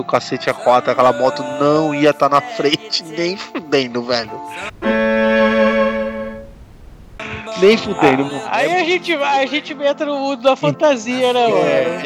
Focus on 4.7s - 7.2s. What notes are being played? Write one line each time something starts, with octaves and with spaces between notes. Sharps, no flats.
A3 C#5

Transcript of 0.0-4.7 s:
e o cacete a quatro. Aquela moto não ia estar tá na frente, nem fudendo, velho.